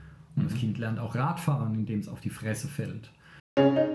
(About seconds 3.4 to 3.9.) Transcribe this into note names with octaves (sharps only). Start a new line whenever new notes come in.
C#3 C#4
D#4